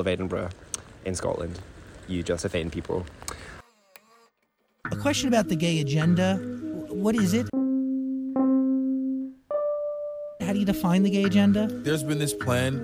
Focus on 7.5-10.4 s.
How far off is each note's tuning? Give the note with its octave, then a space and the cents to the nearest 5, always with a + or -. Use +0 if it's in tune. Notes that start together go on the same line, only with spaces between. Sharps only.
C4 +15
C4 +15
D5 +5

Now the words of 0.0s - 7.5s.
of Edinburgh in Scotland. You just offend people. A question about the gay agenda. What is it?